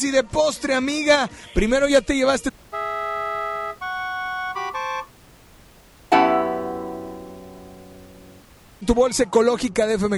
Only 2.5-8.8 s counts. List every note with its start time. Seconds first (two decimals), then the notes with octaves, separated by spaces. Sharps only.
2.73 G#4 E5
3.82 F#5 C#6
4.55 F#4 G4 B5 D6
4.74 C5 A5 C#6 D6
6.12 F#2 B3 E4 G4 F#5 A5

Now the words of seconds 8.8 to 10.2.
tu bolsa ecológica de FM